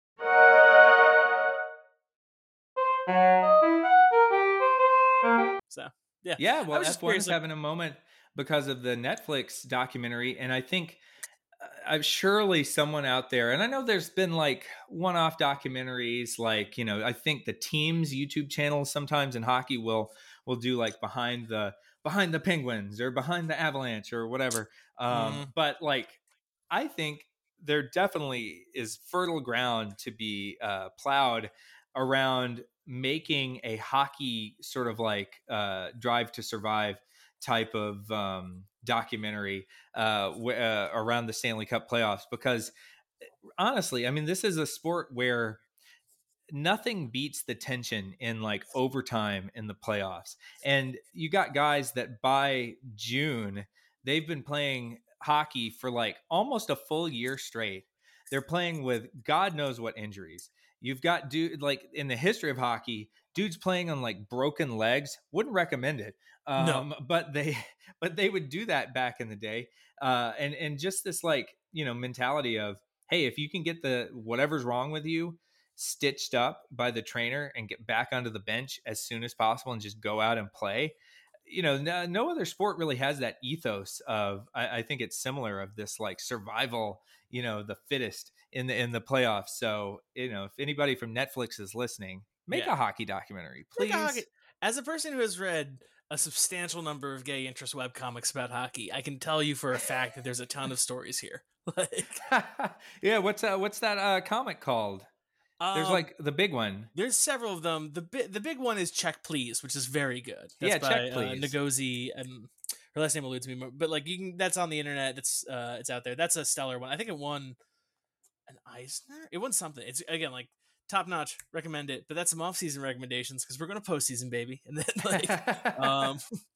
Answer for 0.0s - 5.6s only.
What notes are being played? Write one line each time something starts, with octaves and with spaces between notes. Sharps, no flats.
A#4 C#5 D#5 F#5
C5
F#3
D#5
E4
F#5
A#4
G4
C5
C5
A#3
G4